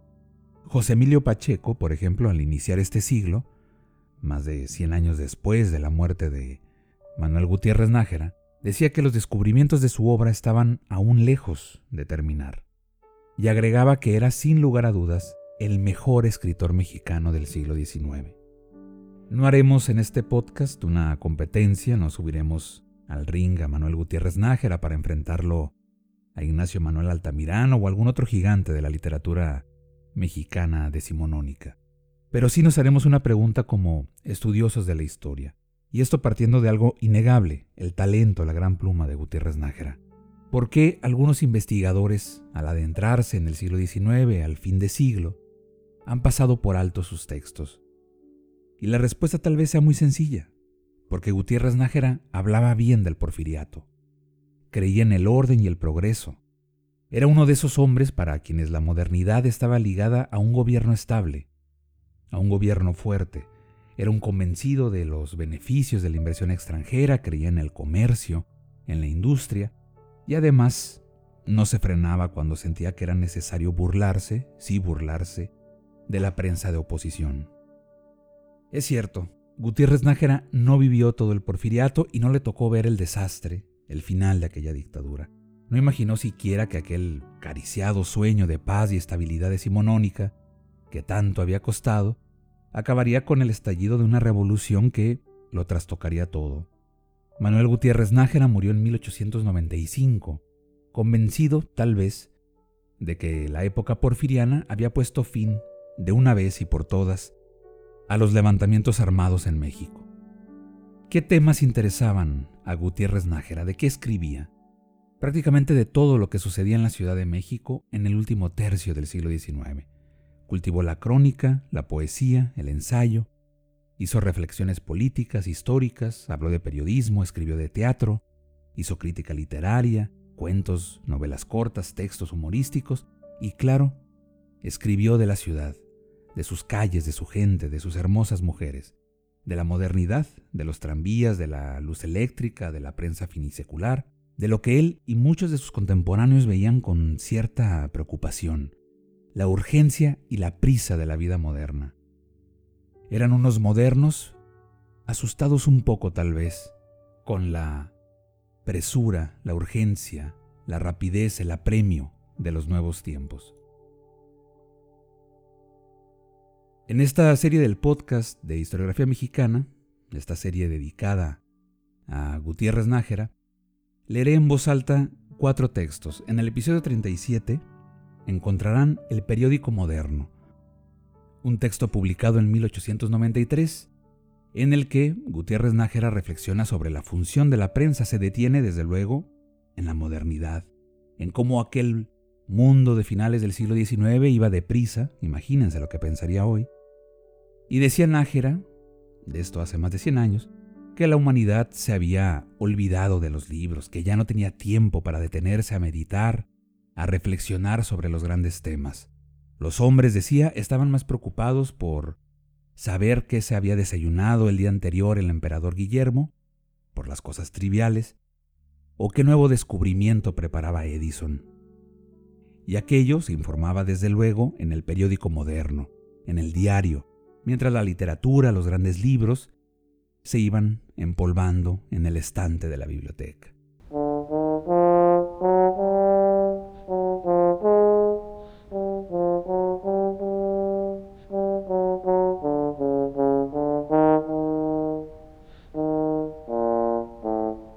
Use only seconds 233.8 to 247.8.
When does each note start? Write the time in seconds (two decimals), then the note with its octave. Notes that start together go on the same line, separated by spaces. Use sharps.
233.93 D3
234.30 D#3
234.68 F3
235.42 F#3
235.78 G3
236.89 F#3
237.26 F3
237.63 G#3
238.73 G3
239.11 F3
239.48 F#3
239.85 G3
240.21 G3
241.32 G3
241.69 F#3
242.05 F#3
242.43 D3
242.79 C#3
243.17 C#3
243.53 D3
243.91 D#3
244.28 D#3
245.76 D#3
246.49 A#2
247.24 A2